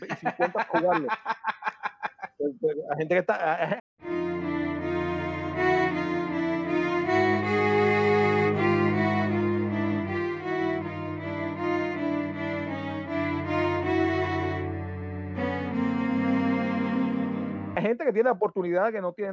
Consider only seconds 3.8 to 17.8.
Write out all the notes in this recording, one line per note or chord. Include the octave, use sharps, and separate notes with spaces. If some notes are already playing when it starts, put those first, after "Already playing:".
F2 D3 D#4 F4
D4 E4
D#4 F4
E4 F#4
D#4 F4
D4 E4
D#4 F4
G#2 D#3 E4 F#4
F#4 G#4
F4 G4
E4 F#4
D#4 F4
D4 E4
G2 D#3 F4 G4
E4 F#4
D#4 F4
D4 E4
D#4 F4
D4 E4
D4 E4
C#4 D#4
F#2 D3 D4 E4
D#4 F4
E4 F#4
B3 C#4
A#3 C4
G2 D#3